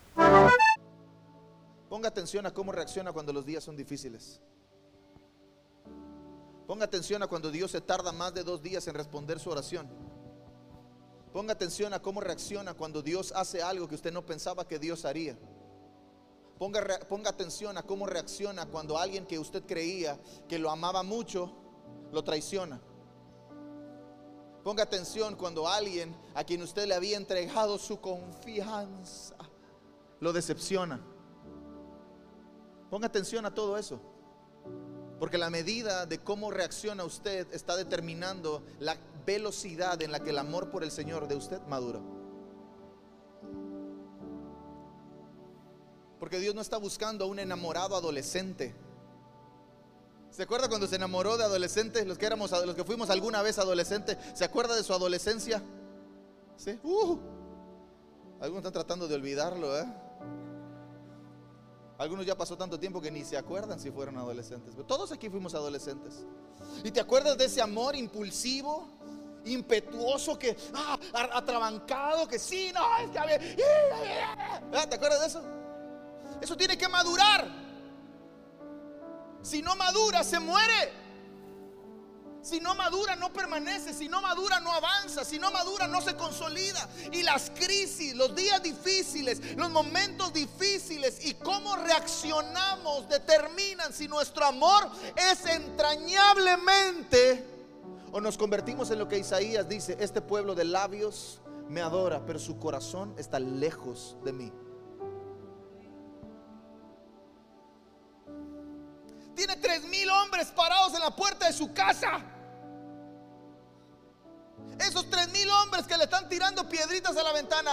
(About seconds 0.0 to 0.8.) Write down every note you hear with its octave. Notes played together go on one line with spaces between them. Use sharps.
D2 D3 G3 E4
G4
B4
A5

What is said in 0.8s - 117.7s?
Ponga atención a cómo reacciona cuando los días son difíciles. Ponga atención a cuando Dios se tarda más de dos días en responder su oración. Ponga atención a cómo reacciona cuando Dios hace algo que usted no pensaba que Dios haría. Ponga, ponga atención a cómo reacciona cuando alguien que usted creía que lo amaba mucho, lo traiciona. Ponga atención cuando alguien a quien usted le había entregado su confianza, lo decepciona. Ponga atención a todo eso. Porque la medida de cómo reacciona usted está determinando la velocidad en la que el amor por el Señor de usted madura. Porque Dios no está buscando a un enamorado adolescente. ¿Se acuerda cuando se enamoró de adolescentes? Los que éramos, los que fuimos alguna vez adolescentes, ¿se acuerda de su adolescencia? ¿Sí? Uh. algunos están tratando de olvidarlo, ¿eh? Algunos ya pasó tanto tiempo que ni se acuerdan si fueron adolescentes. Pero todos aquí fuimos adolescentes. ¿Y te acuerdas de ese amor impulsivo? impetuoso que ah, atrabancado que sí, no, es que a ¿Te acuerdas de eso? Eso tiene que madurar. Si no madura, se muere. Si no madura, no permanece. Si no madura, no avanza. Si no madura, no se consolida. Y las crisis, los días difíciles, los momentos difíciles y cómo reaccionamos determinan si nuestro amor es entrañablemente o nos convertimos en lo que Isaías dice, este pueblo de labios me adora, pero su corazón está lejos de mí. Tiene tres mil hombres parados en la puerta de su casa. Esos tres mil hombres que le están tirando piedritas a la ventana.